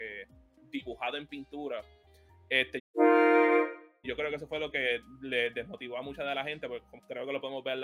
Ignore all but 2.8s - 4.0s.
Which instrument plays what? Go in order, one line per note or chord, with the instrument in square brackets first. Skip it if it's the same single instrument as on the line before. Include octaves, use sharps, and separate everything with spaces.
[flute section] D#4 F4 A#4 C5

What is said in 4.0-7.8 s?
yo creo que eso fue lo que le desmotivó a mucha de la gente, porque creo que lo podemos ver